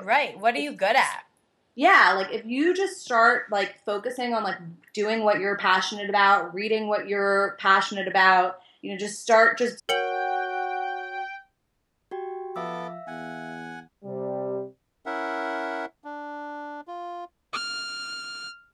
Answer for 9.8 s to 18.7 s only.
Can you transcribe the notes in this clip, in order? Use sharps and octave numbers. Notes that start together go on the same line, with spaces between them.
F#4 A#4 C#5 F#5 G5 C#7 F#7
F#4 G4 G5
F3 B3 A4 E5 F5 D6 E6
E2 F#5 G#5
C3 G3
C#4 E4 A#4 E5 F#5
D4
F4
F6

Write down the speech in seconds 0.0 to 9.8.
Right. What are you good at? Yeah, like if you just start like focusing on like doing what you're passionate about, reading what you're passionate about, you know, just start just